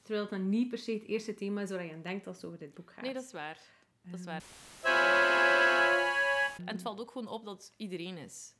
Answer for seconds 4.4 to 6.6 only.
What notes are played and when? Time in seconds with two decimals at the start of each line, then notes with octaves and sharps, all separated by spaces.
4.85 F4 C5 C#5 E5 G#5 B5